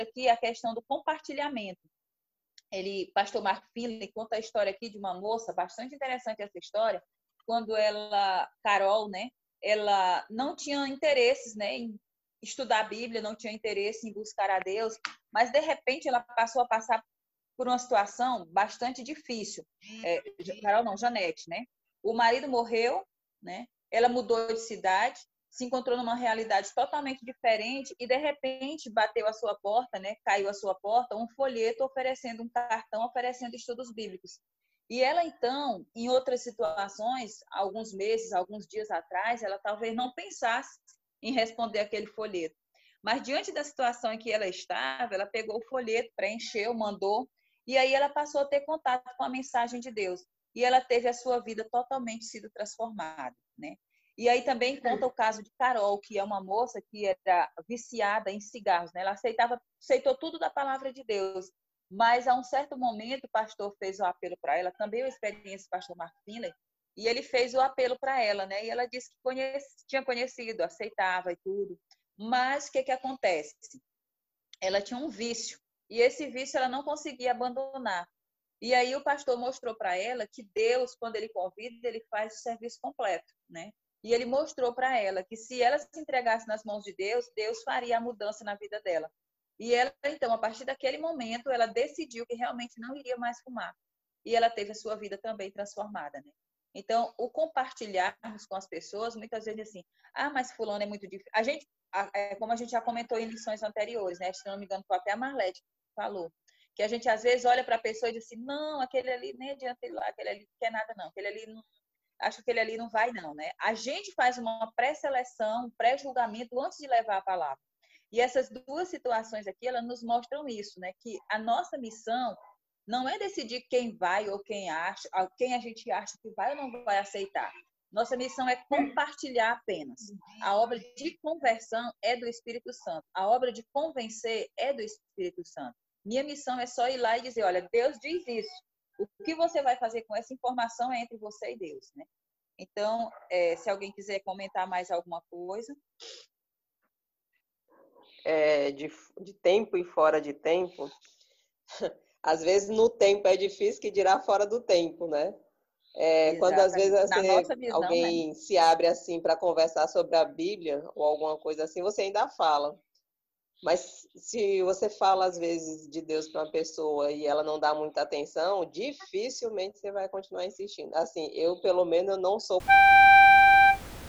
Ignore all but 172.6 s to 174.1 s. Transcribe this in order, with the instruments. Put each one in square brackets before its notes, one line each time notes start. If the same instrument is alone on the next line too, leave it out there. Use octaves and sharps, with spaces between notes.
[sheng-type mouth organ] G5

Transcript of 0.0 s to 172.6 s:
aqui a questão do compartilhamento ele, pastor Mark Finley, conta a história aqui de uma moça, bastante interessante essa história, quando ela, Carol, né, ela não tinha interesses, né, em estudar a Bíblia, não tinha interesse em buscar a Deus, mas de repente ela passou a passar por uma situação bastante difícil. É, Carol não, Janete, né? O marido morreu, né? Ela mudou de cidade, se encontrou numa realidade totalmente diferente e de repente bateu a sua porta, né? Caiu a sua porta um folheto oferecendo um cartão oferecendo estudos bíblicos. E ela então, em outras situações, alguns meses, alguns dias atrás, ela talvez não pensasse em responder aquele folheto. Mas diante da situação em que ela estava, ela pegou o folheto, preencheu, mandou, e aí ela passou a ter contato com a mensagem de Deus. E ela teve a sua vida totalmente sido transformada, né? E aí também conta o caso de Carol, que é uma moça que era viciada em cigarros, né? Ela aceitava, aceitou tudo da palavra de Deus, mas a um certo momento o pastor fez o apelo para ela, também a experiência do pastor Mark Finley, e ele fez o apelo para ela, né? E ela disse que conhece, tinha conhecido, aceitava e tudo. Mas o que que acontece? Ela tinha um vício, e esse vício ela não conseguia abandonar. E aí o pastor mostrou para ela que Deus, quando ele convida, ele faz o serviço completo, né? E ele mostrou para ela que se ela se entregasse nas mãos de Deus, Deus faria a mudança na vida dela. E ela, então, a partir daquele momento, ela decidiu que realmente não iria mais fumar. E ela teve a sua vida também transformada, né? Então, o compartilharmos com as pessoas, muitas vezes assim, ah, mas fulano é muito difícil. A gente, é, como a gente já comentou em lições anteriores, né? Se não me engano, foi até a Marlete que falou. Que a gente, às vezes, olha para a pessoa e diz assim, não, aquele ali nem adianta ir lá, aquele ali não quer nada, não. Aquele ali não, acho que ele ali não vai, não, né? A gente faz uma pré-seleção, pré-julgamento antes de levar a palavra. E essas duas situações aqui, elas nos mostram isso, né? Que a nossa missão não é decidir quem vai ou quem acha, quem a gente acha que vai ou não vai aceitar. Nossa missão é compartilhar apenas. A obra de conversão é do Espírito Santo. A obra de convencer é do Espírito Santo. Minha missão é só ir lá e dizer, olha, Deus diz isso. O que você vai fazer com essa informação é entre você e Deus, né? Então, é, se alguém quiser comentar mais alguma coisa. É, de, de tempo e fora de tempo, às vezes no tempo é difícil que dirá fora do tempo, né? É, quando às vezes assim, visão, alguém né? se abre assim para conversar sobre a Bíblia ou alguma coisa assim, você ainda fala. Mas se você fala, às vezes, de Deus para uma pessoa e ela não dá muita atenção, dificilmente você vai continuar insistindo. Assim, eu, pelo menos, eu não sou